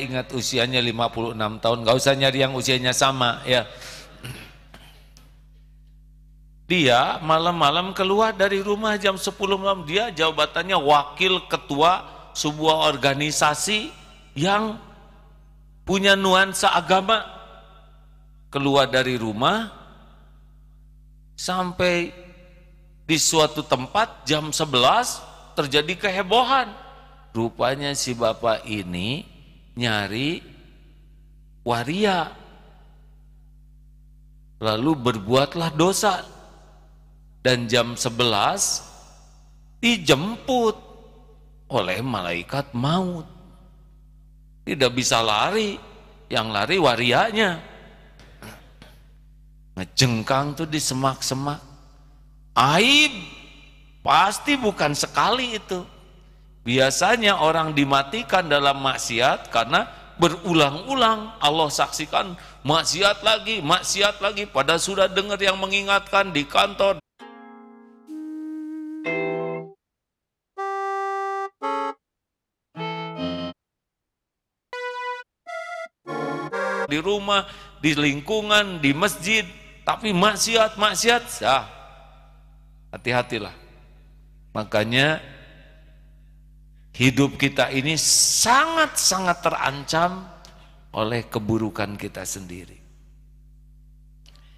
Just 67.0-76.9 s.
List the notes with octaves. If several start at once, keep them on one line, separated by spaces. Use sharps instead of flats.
A#3 C4 G#4
D#4
E2 E3 G4 C5
G4
C#4 G#4 A4
E3 A4
F2 C4 D#5
B4
E5 F5
D#2 D3 D#3 C#4 F4 C#6
G3 G4 A#4 C5 C#5